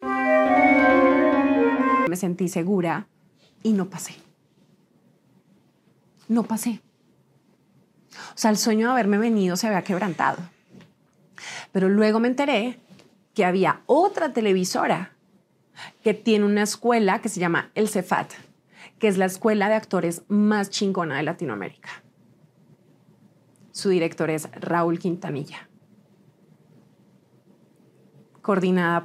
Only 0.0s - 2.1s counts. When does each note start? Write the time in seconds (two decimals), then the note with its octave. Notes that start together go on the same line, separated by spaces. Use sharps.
0.02 C4 G4
0.24 D#5
0.46 C#4 F#5
0.56 D4
0.68 C#4 C5
0.79 C4
0.89 C#4 F4
1.11 D4 D#5
1.32 C#4 G#5
1.55 C4 A#4
1.76 B3 C5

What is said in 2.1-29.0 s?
me sentí segura y no pasé. No pasé. O sea, el sueño de haberme venido se había quebrantado. Pero luego me enteré que había otra televisora que tiene una escuela que se llama El Cefat, que es la escuela de actores más chingona de Latinoamérica. Su director es Raúl Quintanilla. Coordinada